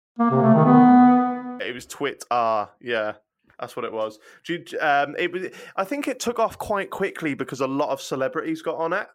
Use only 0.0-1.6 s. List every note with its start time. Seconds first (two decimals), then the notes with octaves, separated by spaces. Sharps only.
0.19 A#3
0.31 C3
0.42 A3
0.54 D#3
0.66 B3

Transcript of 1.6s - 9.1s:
It was Twit R. Yeah, that's what it was. Do you, um, it was. I think it took off quite quickly because a lot of celebrities got on it,